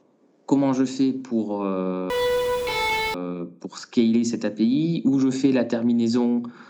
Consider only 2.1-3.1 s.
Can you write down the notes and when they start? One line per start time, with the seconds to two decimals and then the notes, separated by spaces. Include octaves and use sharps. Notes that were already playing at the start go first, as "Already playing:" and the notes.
Already playing: B4
2.68 A4
2.90 A4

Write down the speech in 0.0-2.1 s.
comment je fais pour,